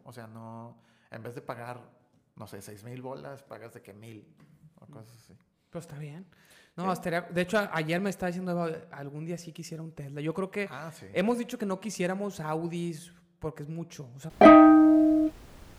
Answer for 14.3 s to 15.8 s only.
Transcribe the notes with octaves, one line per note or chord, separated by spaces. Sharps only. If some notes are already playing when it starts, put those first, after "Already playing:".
D#4 E5 G5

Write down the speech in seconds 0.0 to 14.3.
O sea, no en vez de pagar, no sé, seis mil bolas, pagas de que mil o cosas así. Pues está bien. No, de hecho, ayer me estaba diciendo, algún día sí quisiera un Tesla. Yo creo que ah, hemos dicho que no quisiéramos Audis porque es mucho, o sea,